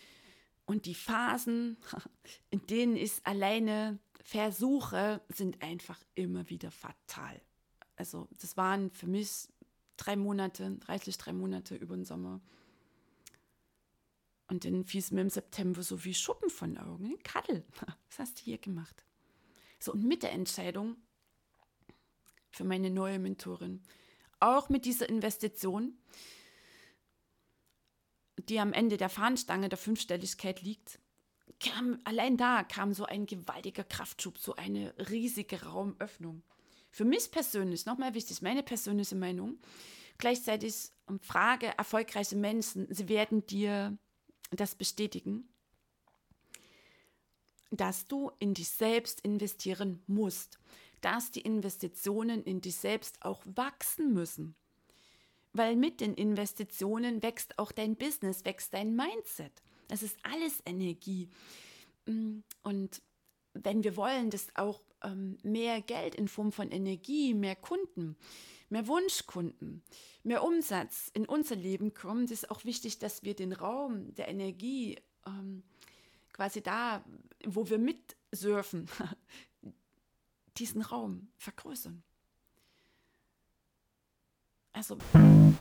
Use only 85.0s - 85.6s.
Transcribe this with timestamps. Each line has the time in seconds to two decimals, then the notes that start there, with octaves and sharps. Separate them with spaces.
85.14 D#3
85.19 G#3
85.23 C4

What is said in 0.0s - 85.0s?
Und die Phasen, in denen ich alleine versuche, sind einfach immer wieder fatal. Also das waren für mich drei Monate, 30, drei Monate über den Sommer. Und dann fiel es mir im September so wie Schuppen von Augen. Kaddel, was hast du hier gemacht? So, und mit der Entscheidung für meine neue Mentorin auch mit dieser Investition, die am Ende der Fahnenstange der Fünfstelligkeit liegt, kam, allein da kam so ein gewaltiger Kraftschub, so eine riesige Raumöffnung. Für mich persönlich, nochmal wichtig, meine persönliche Meinung, gleichzeitig Frage erfolgreiche Menschen, sie werden dir das bestätigen, dass du in dich selbst investieren musst dass die Investitionen in dich selbst auch wachsen müssen. Weil mit den Investitionen wächst auch dein Business, wächst dein Mindset. Das ist alles Energie. Mm, und wenn wir wollen, dass auch ähm, mehr Geld in Form von Energie, mehr Kunden, mehr Wunschkunden, mehr Umsatz in unser Leben kommt, ist auch wichtig, dass wir den Raum der Energie ähm, quasi da, wo wir mitsurfen, diesen Raum vergrößern. Also